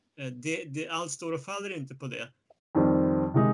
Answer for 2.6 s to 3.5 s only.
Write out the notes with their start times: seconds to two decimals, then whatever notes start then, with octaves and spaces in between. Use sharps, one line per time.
2.75 F2 D#3 G3 C4
3.34 C3 D#3 G#3 D#4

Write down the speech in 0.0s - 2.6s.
Eh, det, det, allt står och faller inte på det.